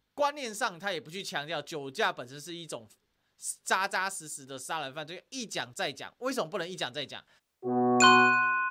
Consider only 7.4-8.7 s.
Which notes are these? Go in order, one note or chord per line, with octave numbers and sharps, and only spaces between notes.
B2 F#4
C6 F#6 D#7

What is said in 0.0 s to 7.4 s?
观念上，他也不去强调酒驾本身是一种扎扎实实的杀人犯罪，一讲再讲。为什么不能一讲再讲？